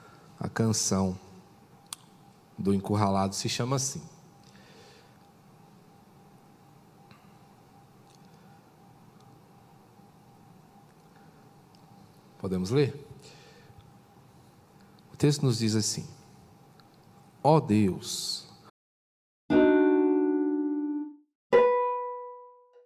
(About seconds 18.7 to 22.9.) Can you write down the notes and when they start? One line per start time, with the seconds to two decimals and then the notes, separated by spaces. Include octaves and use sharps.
19.50 D4 D#4 F#4
21.53 B4